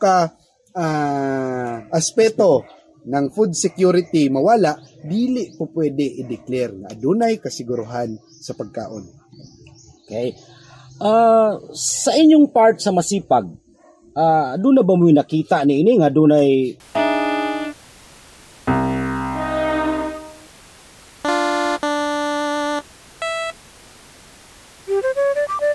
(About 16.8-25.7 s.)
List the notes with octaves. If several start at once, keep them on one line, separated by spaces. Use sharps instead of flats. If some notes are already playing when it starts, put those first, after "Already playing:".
D4 D#4 G#4 E5
C2
D#4
D4 F4
D4
E5
G4
C5
C#5
D5
D6
D5